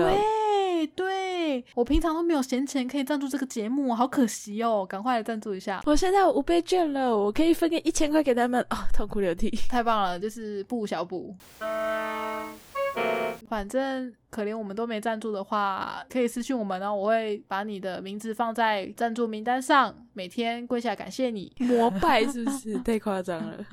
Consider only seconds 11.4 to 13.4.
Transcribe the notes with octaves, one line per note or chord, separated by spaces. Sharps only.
A3 D#4
C#5
C3 E3 F#3 A3 A#3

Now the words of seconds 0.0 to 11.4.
对对，我平常都没有闲钱可以赞助这个节目，好可惜哦，赶快来赞助一下，我现在有五倍券了，我可以分个一千块给他们哦、痛哭流涕。太棒了，就是不小补。